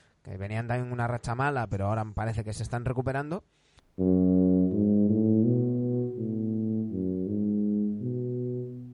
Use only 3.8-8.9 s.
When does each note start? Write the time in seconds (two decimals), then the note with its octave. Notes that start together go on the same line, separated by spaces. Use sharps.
3.99 F#2
4.72 G#2
5.09 A2
5.45 B2
6.18 A2
6.91 F#2
7.27 G#2
8.01 B2